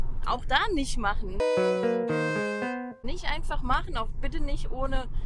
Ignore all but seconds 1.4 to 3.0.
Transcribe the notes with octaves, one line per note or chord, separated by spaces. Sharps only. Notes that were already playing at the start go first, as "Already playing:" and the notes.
Already playing: D#4 B4
F#3
A#3
D#3 C5
G#3
B3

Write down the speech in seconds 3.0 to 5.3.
Nicht einfach machen, auch bitte nicht ohne